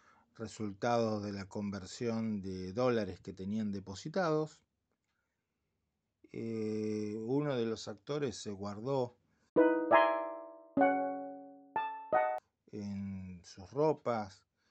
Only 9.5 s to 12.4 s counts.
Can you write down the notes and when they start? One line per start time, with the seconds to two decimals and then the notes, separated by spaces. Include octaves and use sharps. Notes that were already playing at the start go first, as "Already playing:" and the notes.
9.56 D#4 E4 B4
9.91 D5 E5 G#5 A#5 C6
10.77 C#4 F#5
11.76 A5
12.13 D#5 F#5 A5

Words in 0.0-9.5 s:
resultado de la conversión de dólares que tenían depositados. Eh, uno de los actores se guardó